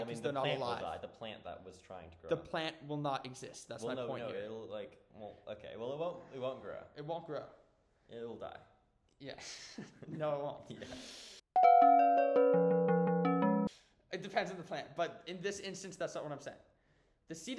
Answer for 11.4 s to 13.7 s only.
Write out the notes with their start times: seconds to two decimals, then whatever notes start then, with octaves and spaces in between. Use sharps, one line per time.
11.56 F#5
11.63 B4 F5
11.82 C#4 F5
11.99 D5
12.17 C#5 D5
12.36 C#4 B4
12.54 F3
12.71 F3
12.88 F3
13.07 F3
13.25 C#4
13.42 G#3